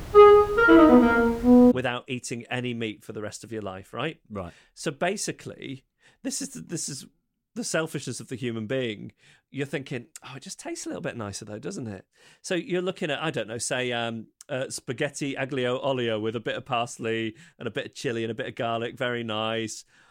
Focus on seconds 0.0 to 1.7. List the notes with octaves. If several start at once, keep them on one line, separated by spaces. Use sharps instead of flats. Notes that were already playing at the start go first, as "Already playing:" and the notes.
G#4
A#4
E4
D#4
B3
A#3
B3